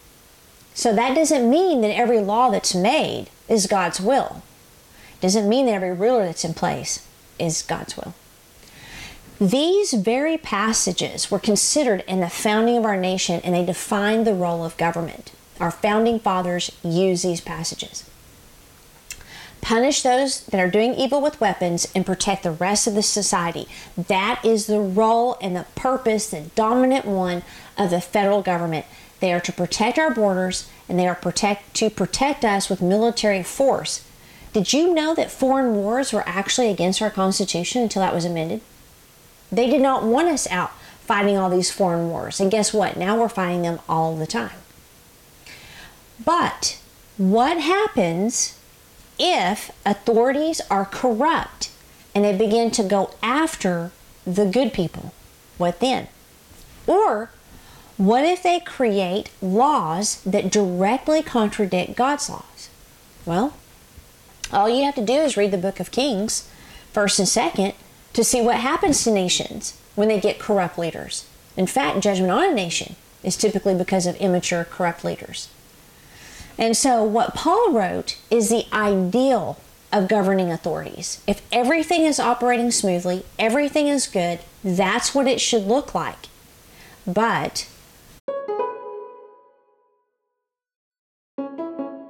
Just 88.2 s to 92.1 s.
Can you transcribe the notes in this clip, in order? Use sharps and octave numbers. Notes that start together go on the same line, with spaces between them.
C#5
G#4
B4
C#4
E4
C#4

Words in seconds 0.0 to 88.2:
So that doesn't mean that every law that's made is God's will. Doesn't mean that every ruler that's in place is God's will. These very passages were considered in the founding of our nation and they define the role of government. Our founding fathers used these passages. Punish those that are doing evil with weapons and protect the rest of the society. That is the role and the purpose, the dominant one of the federal government. They are to protect our borders and they are protect to protect us with military force. Did you know that foreign wars were actually against our Constitution until that was amended? They did not want us out fighting all these foreign wars. And guess what? Now we're fighting them all the time. But what happens if authorities are corrupt and they begin to go after the good people? What then? Or what if they create laws that directly contradict God's laws? Well, all you have to do is read the book of Kings, first and second, to see what happens to nations when they get corrupt leaders. In fact, judgment on a nation is typically because of immature, corrupt leaders. And so, what Paul wrote is the ideal of governing authorities. If everything is operating smoothly, everything is good, that's what it should look like. But